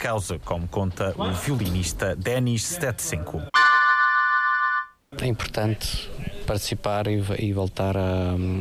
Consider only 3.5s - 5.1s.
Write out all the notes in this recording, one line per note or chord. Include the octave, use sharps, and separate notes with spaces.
C6 D6 F#6 A6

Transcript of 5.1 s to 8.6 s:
É importante participar e, e voltar a,